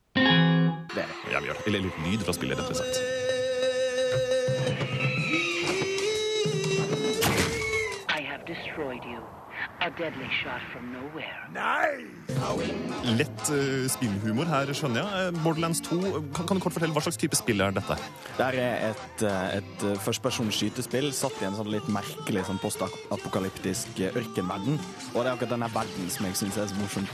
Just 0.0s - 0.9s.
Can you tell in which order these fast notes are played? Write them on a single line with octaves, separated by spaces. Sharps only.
C4 F#4 G#4 E3